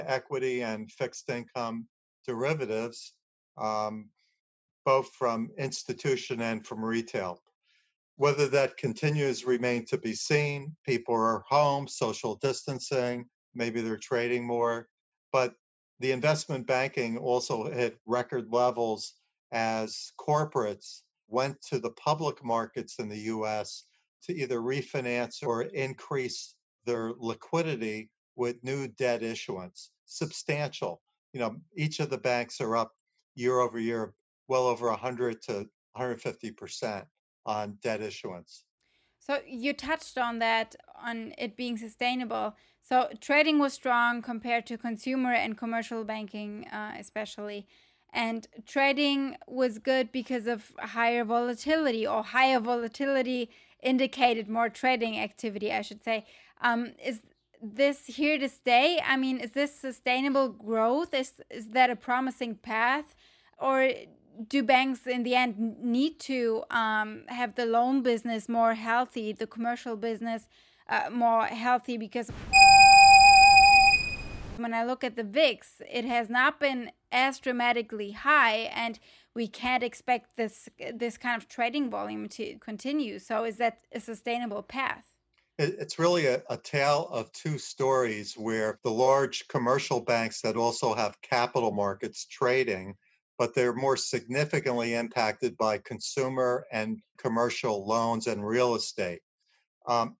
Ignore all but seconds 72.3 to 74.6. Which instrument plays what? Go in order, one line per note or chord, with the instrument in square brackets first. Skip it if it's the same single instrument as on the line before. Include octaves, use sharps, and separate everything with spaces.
[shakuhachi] G5 [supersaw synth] D#7